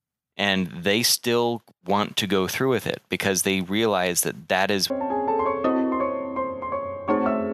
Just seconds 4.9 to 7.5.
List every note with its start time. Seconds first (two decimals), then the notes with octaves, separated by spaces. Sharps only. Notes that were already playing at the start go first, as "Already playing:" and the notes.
Already playing: C4 C#4 C5 C#5 D#5
5.01 A5
5.10 G#4 G#5
5.28 A4 A5
5.39 C6
5.46 C#5 C#6
5.64 C4 E4 C5 D#5 D#6
5.92 C6
6.00 C#5 C#6
6.36 C5 C6
6.62 C6
6.72 C#5 C#6
7.08 A3 C4 D#4 G#4 C5 C#5 C#6
7.26 E5 E6